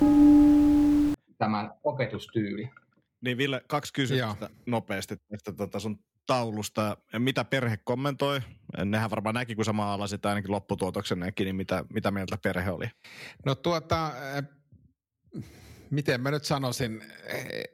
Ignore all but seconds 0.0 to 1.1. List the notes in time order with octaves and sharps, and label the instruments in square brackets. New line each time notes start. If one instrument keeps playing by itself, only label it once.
[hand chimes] D4